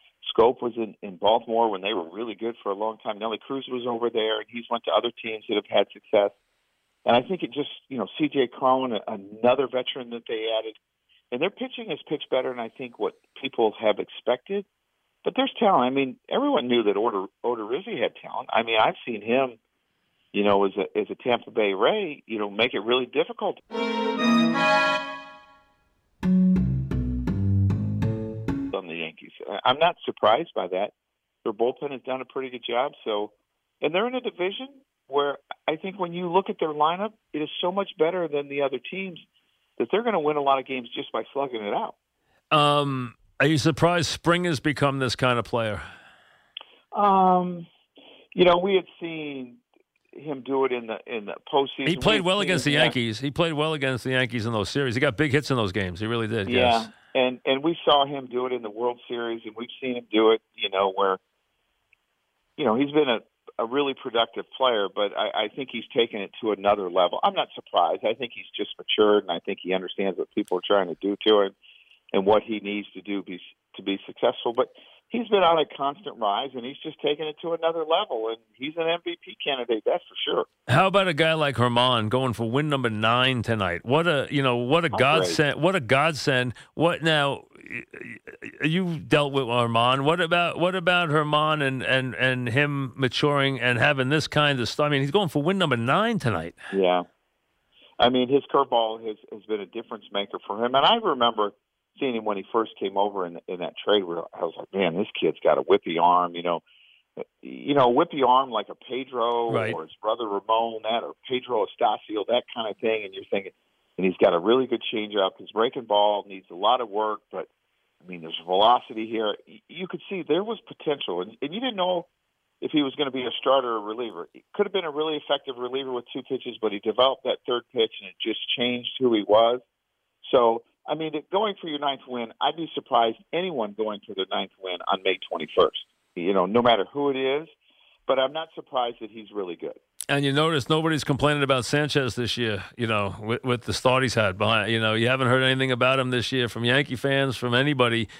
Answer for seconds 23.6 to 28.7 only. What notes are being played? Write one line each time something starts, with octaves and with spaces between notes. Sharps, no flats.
A3 C4 A#4
E3 A#3 D#5 D#6
C#4 D#5 G#5 B5
F#3
C2
B1
G2
G#1
A2
C#4